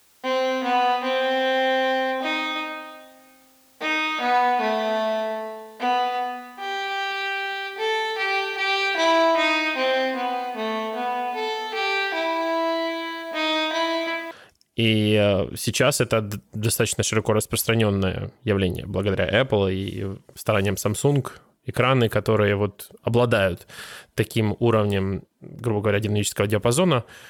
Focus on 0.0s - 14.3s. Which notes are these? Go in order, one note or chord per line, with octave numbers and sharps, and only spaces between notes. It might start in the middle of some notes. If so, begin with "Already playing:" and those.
C4
B3
C4
D#4
D#4
B3
A3
B3
G4
A4
G4
G4
E4
D#4
C4
B3
A3
B3
A4
G4
E4
D#4
E4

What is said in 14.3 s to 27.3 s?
И э, сейчас это достаточно широко распространенное явление благодаря Apple и стараниям Samsung. Экраны, которые вот обладают таким уровнем, грубо говоря, динамического диапазона,